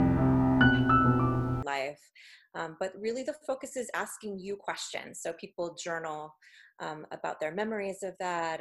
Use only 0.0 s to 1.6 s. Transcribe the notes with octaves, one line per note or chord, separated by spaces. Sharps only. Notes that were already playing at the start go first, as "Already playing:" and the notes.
Already playing: C2 F2
C3
B2 F#6
E6
B2
D6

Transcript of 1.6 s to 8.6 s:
life. Um, but really, the focus is asking you questions. So people journal um, about their memories of that,